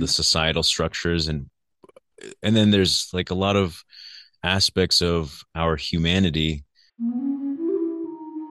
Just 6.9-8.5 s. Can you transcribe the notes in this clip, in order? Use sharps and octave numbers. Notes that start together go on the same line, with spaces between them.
A#3
B3
C#4
C#4
E4
G4
E4
D#4
D#4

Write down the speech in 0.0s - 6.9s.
the societal structures and and then there's like a lot of aspects of our humanity